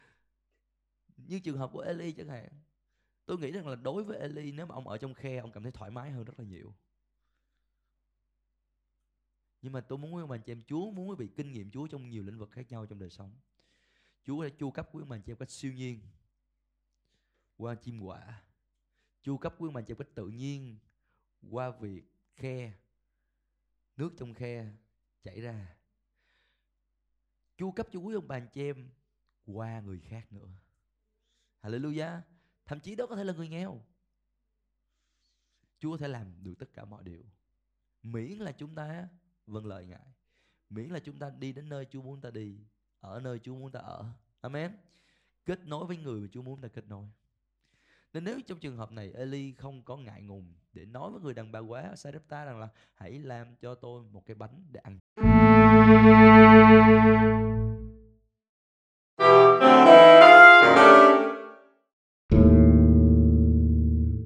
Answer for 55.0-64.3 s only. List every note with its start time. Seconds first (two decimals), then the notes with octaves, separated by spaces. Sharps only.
55.23 A1 A3 A#3
59.20 B2 E3 G4
59.60 D3 F#3 A3 C4
59.84 E3 D#4 E4
60.21 F4 G#4 F5
60.61 F#2 A#2 D#3
60.75 A3 C#4 D4 G4 A#4
62.31 D#2 A2